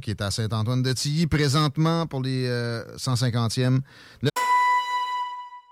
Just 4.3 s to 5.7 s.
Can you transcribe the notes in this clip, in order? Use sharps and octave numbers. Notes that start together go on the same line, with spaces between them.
B5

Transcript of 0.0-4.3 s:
qui est à Saint-Antoine-de-Tilly présentement pour les 150e, euh, le